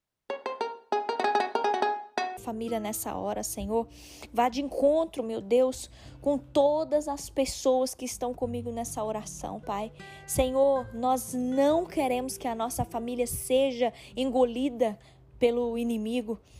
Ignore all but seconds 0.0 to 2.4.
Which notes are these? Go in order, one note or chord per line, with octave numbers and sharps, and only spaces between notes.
C#5
C5
A#4
G#4
A#4
F#4
G#4
G#4
F#4
A#4
G#4
F#4
G#4
F#4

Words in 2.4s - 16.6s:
família nessa hora, Senhor. Vá de encontro, meu Deus, com todas as pessoas que estão comigo nessa oração, Pai. Senhor, nós não queremos que a nossa família seja engolida pelo inimigo